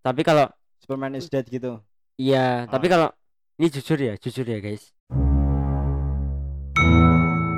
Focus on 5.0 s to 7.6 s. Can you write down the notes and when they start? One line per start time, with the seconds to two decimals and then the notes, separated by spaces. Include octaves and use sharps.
5.11 C#2
6.76 E2 A2 E6 C#7